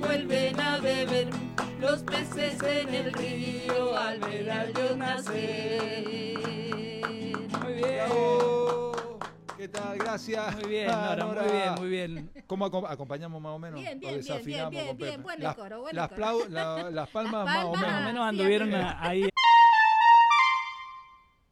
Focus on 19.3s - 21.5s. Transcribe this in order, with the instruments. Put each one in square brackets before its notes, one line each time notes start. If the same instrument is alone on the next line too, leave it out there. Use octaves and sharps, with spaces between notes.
[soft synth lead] C6
A#5
A5
A#5
D6
C6